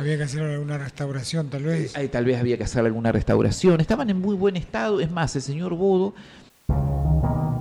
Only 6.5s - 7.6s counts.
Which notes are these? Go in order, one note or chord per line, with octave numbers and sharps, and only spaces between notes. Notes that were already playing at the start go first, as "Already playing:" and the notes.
C#2 C#3
D#3
B2 D#3 A#3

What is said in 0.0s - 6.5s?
Había que hacer alguna restauración, tal vez. Ahí tal vez había que hacer alguna restauración. Estaban en muy buen estado. Es más, el señor Bodo